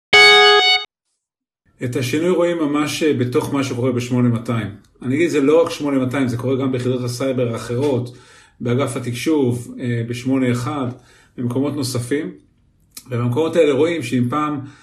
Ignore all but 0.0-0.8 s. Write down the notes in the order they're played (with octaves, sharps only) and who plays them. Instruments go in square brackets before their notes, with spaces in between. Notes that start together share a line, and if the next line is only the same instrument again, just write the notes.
[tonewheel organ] G#4 [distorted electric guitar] F#5